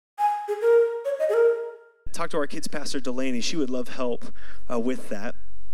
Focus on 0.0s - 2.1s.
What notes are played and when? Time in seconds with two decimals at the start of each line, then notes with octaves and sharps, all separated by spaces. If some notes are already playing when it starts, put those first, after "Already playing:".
0.19 G#5
0.48 G#4
0.61 A#4
1.05 C#5
1.19 D#5
1.29 G#4
1.34 A#4